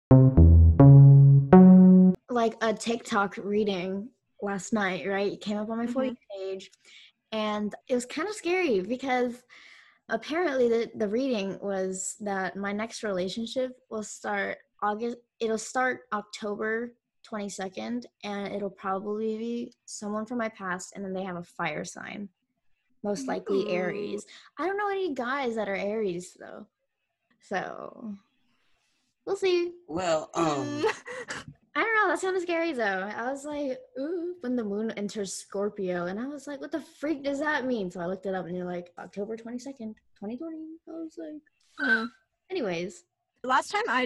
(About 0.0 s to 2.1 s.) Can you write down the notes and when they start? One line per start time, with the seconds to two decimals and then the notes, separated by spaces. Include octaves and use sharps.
0.11 C3
0.37 E2
0.80 C#3
1.53 F#3